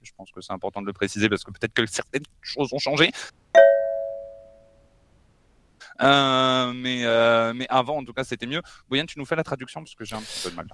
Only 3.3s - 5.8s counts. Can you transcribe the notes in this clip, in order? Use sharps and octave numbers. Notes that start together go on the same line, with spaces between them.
C#5 E5